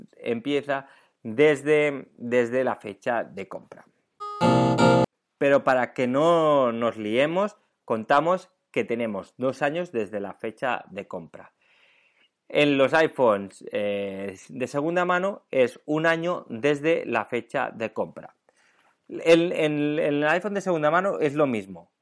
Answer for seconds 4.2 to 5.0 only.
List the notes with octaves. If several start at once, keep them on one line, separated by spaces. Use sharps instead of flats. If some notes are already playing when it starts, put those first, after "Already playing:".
Already playing: G#4
C2 A#2 F3
C2 A#2 F3 A#4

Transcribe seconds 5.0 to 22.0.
Pero para que no nos liemos, contamos que tenemos dos años desde la fecha de compra. En los iPhones eh, de segunda mano es un año desde la fecha de compra. En, el iPhone de segunda mano es lo mismo.